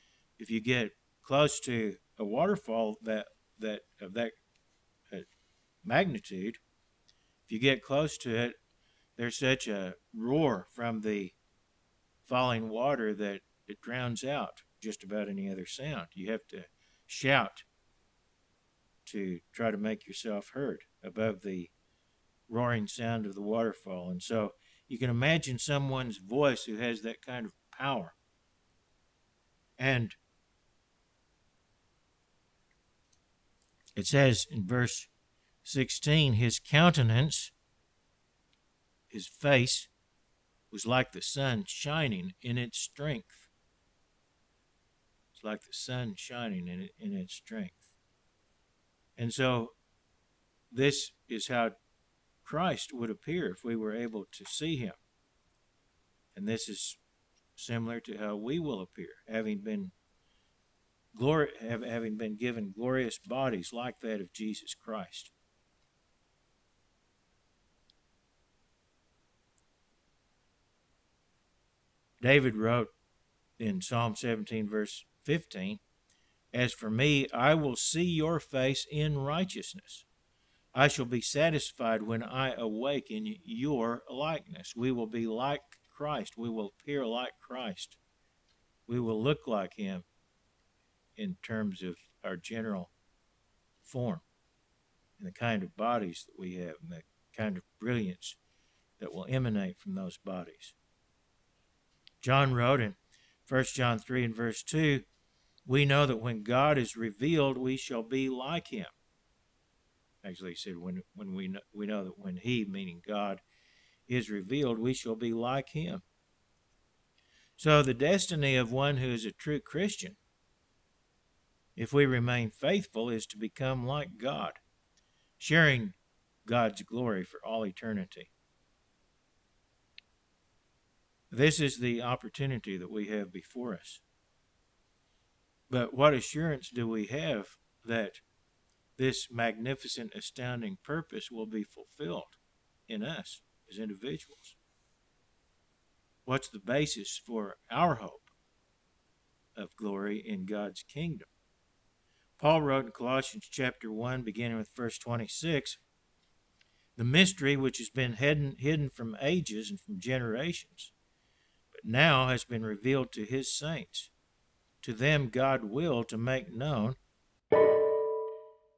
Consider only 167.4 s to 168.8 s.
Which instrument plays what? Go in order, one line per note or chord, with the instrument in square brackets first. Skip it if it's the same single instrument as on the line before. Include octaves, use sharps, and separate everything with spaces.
[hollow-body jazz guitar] A4 D5 D#5 B5 C6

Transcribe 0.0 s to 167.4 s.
if you get close to a waterfall that that of that uh, magnitude, if you get close to it, there's such a roar from the falling water that it drowns out just about any other sound. You have to shout to try to make yourself heard above the roaring sound of the waterfall. And so you can imagine someone's voice who has that kind of power. And it says in verse 16, his countenance, his face, was like the sun shining in its strength. It's like the sun shining in, in its strength. And so this is how Christ would appear if we were able to see him. And this is similar to how we will appear, having been glory, having been given glorious bodies like that of Jesus Christ. David wrote in Psalm 17, verse 15, as for me, I will see your face in righteousness. I shall be satisfied when I awake in your likeness. We will be like Christ. We will appear like Christ. We will look like Him in terms of our general form and the kind of bodies that we have and the kind of brilliance that will emanate from those bodies. John wrote in 1 John 3 and verse 2 we know that when God is revealed, we shall be like him. Actually, he said, when, when we, know, we know that when he, meaning God, is revealed, we shall be like him. So, the destiny of one who is a true Christian, if we remain faithful, is to become like God, sharing God's glory for all eternity. This is the opportunity that we have before us. But what assurance do we have that this magnificent, astounding purpose will be fulfilled in us as individuals? What's the basis for our hope of glory in God's kingdom? Paul wrote in Colossians chapter 1, beginning with verse 26 the mystery which has been hidden, hidden from ages and from generations, but now has been revealed to his saints. To them God will to make known